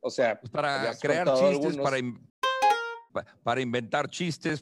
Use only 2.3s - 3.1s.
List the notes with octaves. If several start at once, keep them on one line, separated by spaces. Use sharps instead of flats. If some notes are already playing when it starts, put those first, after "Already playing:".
C5
G#4
A#4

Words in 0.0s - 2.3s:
O sea, Pues para crear chistes, para,